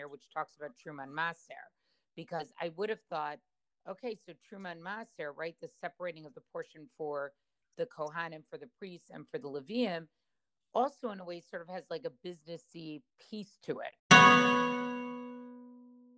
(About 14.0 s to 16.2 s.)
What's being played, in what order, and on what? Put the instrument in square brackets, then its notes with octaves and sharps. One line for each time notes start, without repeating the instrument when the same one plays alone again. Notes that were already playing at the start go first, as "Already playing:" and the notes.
[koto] B3 C#5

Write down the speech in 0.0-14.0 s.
here, which talks about Truman Maser, because I would have thought, okay, so Truman Maser, right, the separating of the portion for the Kohanim, for the priests, and for the Levium, also in a way sort of has like a businessy piece to it,